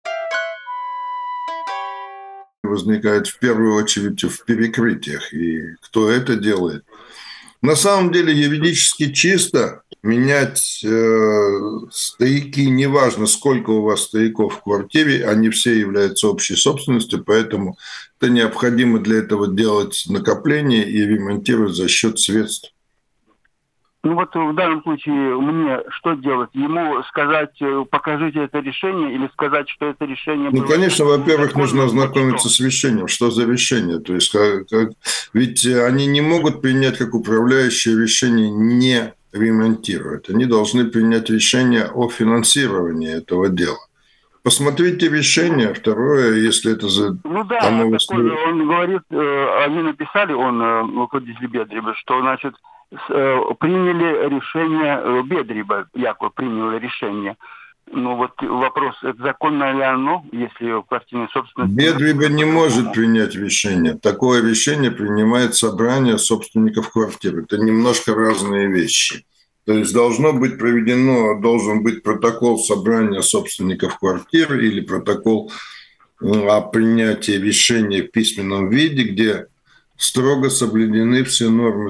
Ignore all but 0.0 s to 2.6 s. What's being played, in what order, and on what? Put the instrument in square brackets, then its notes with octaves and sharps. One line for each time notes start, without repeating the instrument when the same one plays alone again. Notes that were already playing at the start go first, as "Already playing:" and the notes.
[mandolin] G4 F5 [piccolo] E5
[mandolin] C#5 C6 F#6
[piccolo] B5
[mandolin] E4
G4 C#5